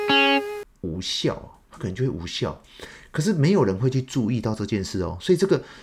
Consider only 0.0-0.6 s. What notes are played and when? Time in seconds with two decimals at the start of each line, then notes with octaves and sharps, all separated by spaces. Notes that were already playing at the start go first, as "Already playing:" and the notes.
Already playing: G#4
0.09 C#4